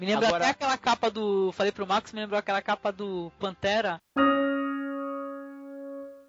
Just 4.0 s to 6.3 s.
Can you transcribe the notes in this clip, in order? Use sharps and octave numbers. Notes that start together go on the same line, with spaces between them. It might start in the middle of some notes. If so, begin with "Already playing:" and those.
C#4 C#5 D#6 F6 A#6